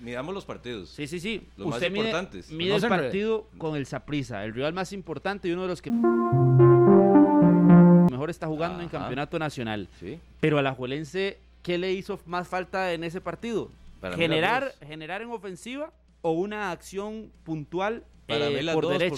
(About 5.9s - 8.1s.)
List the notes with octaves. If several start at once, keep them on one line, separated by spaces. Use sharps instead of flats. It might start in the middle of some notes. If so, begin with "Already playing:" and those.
Already playing: A#3
F4
C3
F4
G3
D4
F3
F3